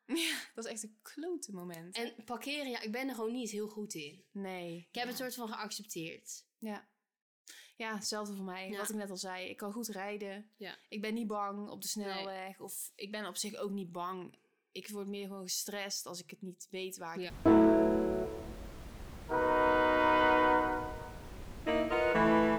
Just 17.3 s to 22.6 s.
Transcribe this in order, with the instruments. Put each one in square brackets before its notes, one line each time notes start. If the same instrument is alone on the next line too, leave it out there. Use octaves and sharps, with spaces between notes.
[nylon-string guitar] F#3 A3 B3 E4
[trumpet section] B3 D#4 F#4 A#4 B4
[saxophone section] A#3 D#4 E4
F4 A#4 B4 D#5 F#5
E3 A3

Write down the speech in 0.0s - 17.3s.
ja, dat is echt een klote moment. En parkeren, ja, ik ben er gewoon niet heel goed in. Nee. Ik heb ja. het soort van geaccepteerd. Ja. Ja, hetzelfde voor mij. Ja. Wat ik net al zei. Ik kan goed rijden. Ja. Ik ben niet bang op de snelweg. Of ik ben op zich ook niet bang. Ik word meer gewoon gestrest als ik het niet weet waar ik Ja.